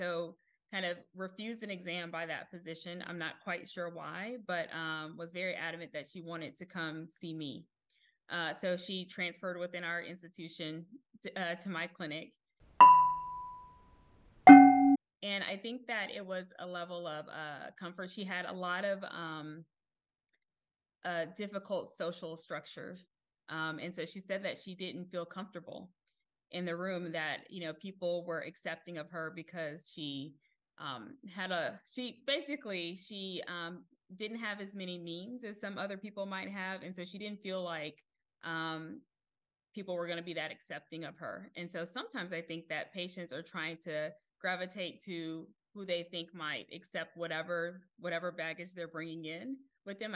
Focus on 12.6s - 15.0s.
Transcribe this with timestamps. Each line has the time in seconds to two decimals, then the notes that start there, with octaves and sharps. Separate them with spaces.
12.81 B5
14.47 C#4 F#5